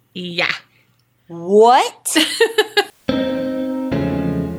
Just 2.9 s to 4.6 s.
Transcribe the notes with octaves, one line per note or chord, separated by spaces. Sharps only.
C4 D#4
E2 C#3 F3 G#3 A3 C#4